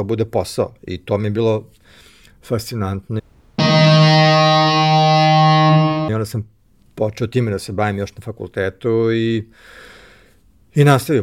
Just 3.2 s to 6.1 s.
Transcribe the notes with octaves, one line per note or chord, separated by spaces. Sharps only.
D#3 D#4